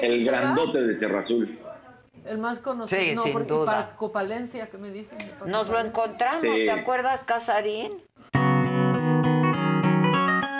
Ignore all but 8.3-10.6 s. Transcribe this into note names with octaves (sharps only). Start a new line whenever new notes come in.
C#3 F#3 B3 F#4
C#3 F#3 B3
D#3 B3
D#3 B3
F#4
D#3 F#3 C#4 G#4
D#3 F#3 C#4
B4
F#3 C#4 C#5
D#5
C#4 G#5